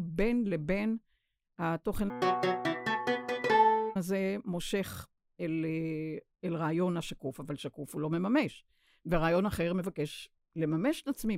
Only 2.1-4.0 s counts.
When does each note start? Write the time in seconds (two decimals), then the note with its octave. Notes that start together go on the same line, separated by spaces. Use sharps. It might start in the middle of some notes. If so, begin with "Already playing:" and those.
Already playing: B2 B3
2.22 F#3 F#4
2.43 F#3 F#4
2.65 E3 E4
2.86 A3 A4
3.07 B3 B4
3.28 B3 B4
3.44 B4
3.49 A3 A4